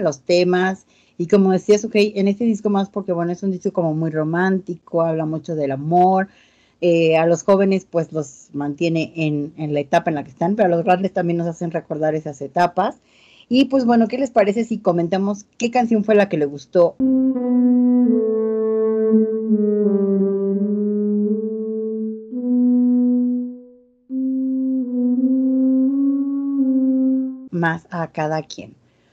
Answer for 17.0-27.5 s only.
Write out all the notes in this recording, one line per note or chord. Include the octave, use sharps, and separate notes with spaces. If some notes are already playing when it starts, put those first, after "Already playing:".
Already playing: C4
B3
A3
A3
G#3
G3
G3
G#3
A3
B3
C4
B3
C4
C#4
C4